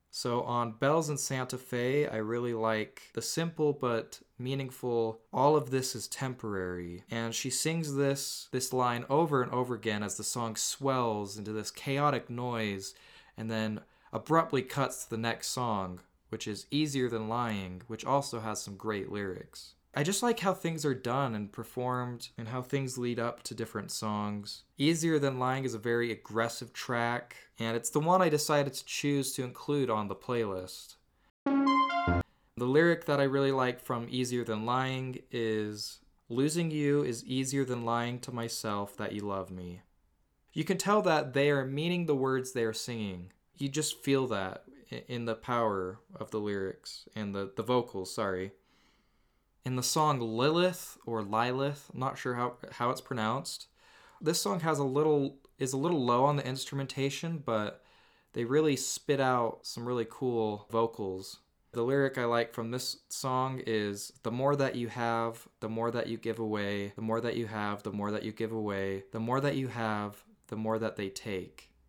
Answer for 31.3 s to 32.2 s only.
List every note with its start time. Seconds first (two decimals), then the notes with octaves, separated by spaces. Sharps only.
31.46 C#4
31.66 C6
31.89 F5
32.07 F2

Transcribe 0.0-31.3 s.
So on Bells in Santa Fe, I really like the simple but meaningful all of this is temporary. And she sings this this line over and over again as the song swells into this chaotic noise and then abruptly cuts to the next song, which is Easier Than Lying, which also has some great lyrics. I just like how things are done and performed and how things lead up to different songs. Easier Than Lying is a very aggressive track, and it's the one I decided to choose to include on the playlist.